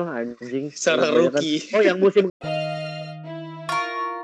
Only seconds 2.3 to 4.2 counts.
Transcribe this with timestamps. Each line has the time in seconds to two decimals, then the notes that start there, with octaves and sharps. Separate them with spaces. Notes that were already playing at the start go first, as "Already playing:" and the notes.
2.44 D#3 D#5 F5 F6
3.24 E4
3.69 F4 A#4 C#6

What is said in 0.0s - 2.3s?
loh anjing. Seorang rookie. Oh yang musim